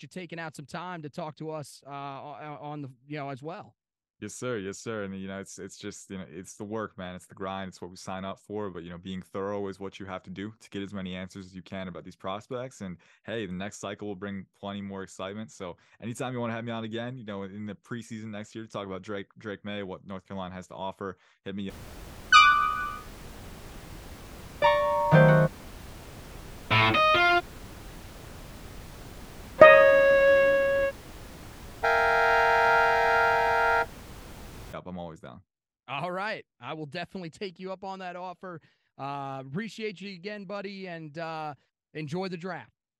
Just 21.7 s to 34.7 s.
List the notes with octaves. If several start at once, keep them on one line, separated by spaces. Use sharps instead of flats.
D6 D#6 F#6
D5 A#5 C#6
D#3 F#3 A3 G4 C5
F#4
A2
D#5
F4
C#5 D#5
A#4 E5 F5 G5 G#5 A#5